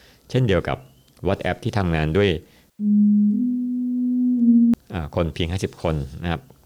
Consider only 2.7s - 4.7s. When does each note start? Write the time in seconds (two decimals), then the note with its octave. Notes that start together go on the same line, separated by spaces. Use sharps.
2.80 G#3
3.33 B3
4.39 A#3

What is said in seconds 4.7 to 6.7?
คนเพียง 50 คนนะครับ